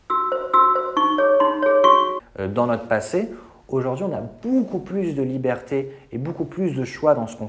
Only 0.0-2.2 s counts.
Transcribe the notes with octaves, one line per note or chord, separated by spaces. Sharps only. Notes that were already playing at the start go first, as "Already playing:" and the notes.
F#4 E6
C5
F#4 E6
C5
D#4 C#6
G#4 C#5
D#4 C6
G#4 C#5
F#4 C#6